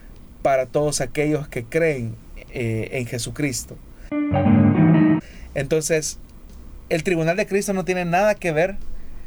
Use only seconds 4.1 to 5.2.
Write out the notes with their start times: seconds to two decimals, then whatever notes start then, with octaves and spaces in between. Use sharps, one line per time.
4.12 D4
4.31 F#2 C#3 C#5 G5
4.45 G#2 D3 D#3 G#3 A#3
4.75 D#3 E3 G3 D#4 F#4
4.94 A3 D#4 E4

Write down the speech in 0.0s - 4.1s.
para todos aquellos que creen eh, en Jesucristo.